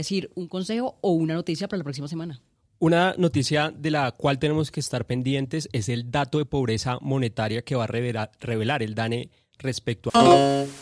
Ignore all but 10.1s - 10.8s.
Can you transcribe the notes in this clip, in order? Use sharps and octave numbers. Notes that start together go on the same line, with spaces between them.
A#3
C3
F3
C#3